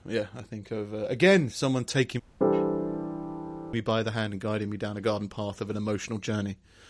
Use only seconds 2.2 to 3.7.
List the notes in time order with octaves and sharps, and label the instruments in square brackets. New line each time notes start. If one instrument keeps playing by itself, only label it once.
[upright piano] E3 G3 D4 A4 C5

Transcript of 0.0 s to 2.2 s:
yeah, I think of uh, again someone taking